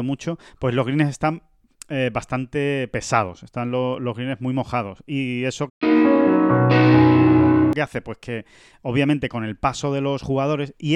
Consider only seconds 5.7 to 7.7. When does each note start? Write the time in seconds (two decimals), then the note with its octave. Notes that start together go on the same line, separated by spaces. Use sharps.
5.83 A#3 D#4 F#4
6.05 C#4
6.27 F#3
6.49 B2
6.71 B3 D#4 F#4
6.93 F#2
7.15 E3
7.38 F#2